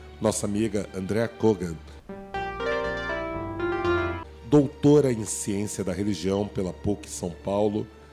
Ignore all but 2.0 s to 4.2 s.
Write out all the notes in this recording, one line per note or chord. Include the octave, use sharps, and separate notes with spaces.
G3
A#1 G4
C4 A#4
D5
C5
A#1 D5
D5
G3 E4
G1
G3 F4
G4
F2 F4
E4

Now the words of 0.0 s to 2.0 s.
nossa amiga Andrea Kogan,